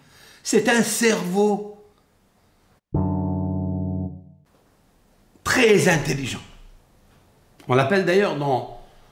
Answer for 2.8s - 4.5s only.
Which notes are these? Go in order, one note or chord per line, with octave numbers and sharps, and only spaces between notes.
F#2 D3